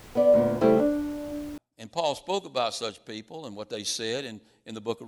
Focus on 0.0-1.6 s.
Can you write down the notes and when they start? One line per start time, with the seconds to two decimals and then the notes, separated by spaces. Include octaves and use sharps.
0.15 B3 D5
0.34 D2 A#2 B3
0.61 C#3 G3 A3 E4 G4 C5
0.79 D4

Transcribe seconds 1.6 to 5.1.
and Paul spoke about such people and what they said in, in the book of